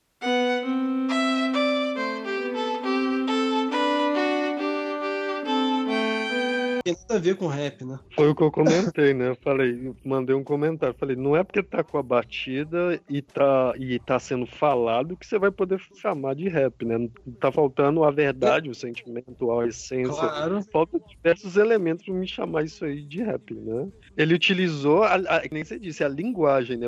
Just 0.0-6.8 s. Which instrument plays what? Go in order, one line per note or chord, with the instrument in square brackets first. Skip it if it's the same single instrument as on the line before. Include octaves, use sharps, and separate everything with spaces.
[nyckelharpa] B3 [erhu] F#5
[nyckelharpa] C4
[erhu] E5
D5
[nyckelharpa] A3 [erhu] C5
[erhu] G4
[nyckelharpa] B3
[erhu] A4
[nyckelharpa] C4 [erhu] G4
[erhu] A4
[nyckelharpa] D4 [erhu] B4
[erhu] F#4
[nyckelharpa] D4 [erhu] G4
[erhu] G4
[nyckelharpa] C4 [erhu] A4
[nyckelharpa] A3 [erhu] G5
[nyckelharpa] B3